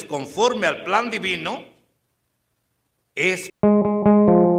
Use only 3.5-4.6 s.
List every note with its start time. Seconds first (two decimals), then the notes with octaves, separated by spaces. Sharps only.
3.63 G#3
3.85 G#3
4.06 G#3
4.28 F3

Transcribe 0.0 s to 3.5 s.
conforme al plan divino es